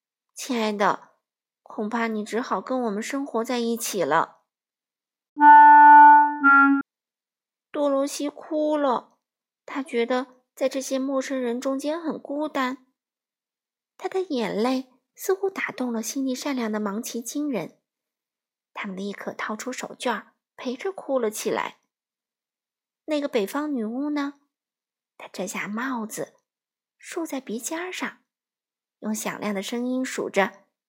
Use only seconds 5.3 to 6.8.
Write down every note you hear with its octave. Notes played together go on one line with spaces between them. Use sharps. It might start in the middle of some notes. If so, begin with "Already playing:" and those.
D4
C#4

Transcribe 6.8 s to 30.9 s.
多罗西哭了，他觉得在这些陌生人中间很孤单。他的眼泪似乎打动了心地善良的芒奇金人，他们立刻掏出手绢陪着哭了起来。那个北方女巫呢？她摘下帽子，竖在鼻尖上。用响亮的声音数着